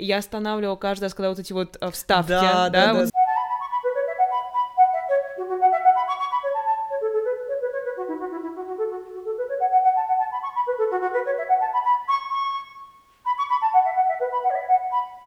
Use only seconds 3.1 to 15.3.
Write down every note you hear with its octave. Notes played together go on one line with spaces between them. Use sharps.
F#5
A5
B5
B5
C#6
B5
B4
C#5
E5
F#5
B5
B5
F#5
E5
C#5
F#4
F#4
F#5
E5
F#5
B5
C#6
C#6
B5
C#5
A5
A5
C#5
A4
A4
B4
C#5
B4
C#5
B4
F#4
E4
F#4
E4
E4
F#4
F#4
A4
F#4
F#4
A4
B4
C#5
F#5
F#5
F#5
A5
F#5
A5
B5
C#6
B5
B4
A4
F#4
F#4
B4
C#5
E5
F#5
A5
B5
B5
C#6
C#6
B5
C#6
B5
A5
F#5
E5
F#5
E5
B4
B5
F#5
C#5
E5
F#5
B5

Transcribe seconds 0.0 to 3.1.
И я останавливала каждый раз, когда вот эти вот э, вставки, Да, да, да, вот,